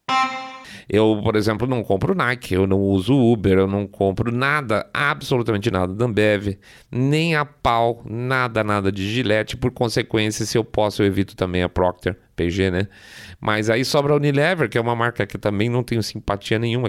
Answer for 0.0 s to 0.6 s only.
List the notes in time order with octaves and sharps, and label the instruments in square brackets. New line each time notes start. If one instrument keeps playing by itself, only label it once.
[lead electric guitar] C4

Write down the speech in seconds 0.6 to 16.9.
Eu, por exemplo, não compro Nike, eu não uso Uber, eu não compro nada, absolutamente nada da Ambev, nem a pau, nada, nada de Gillette, por consequência, se eu posso, eu evito também a Procter, PG, né? Mas aí sobra a Unilever, que é uma marca que também não tenho simpatia nenhuma,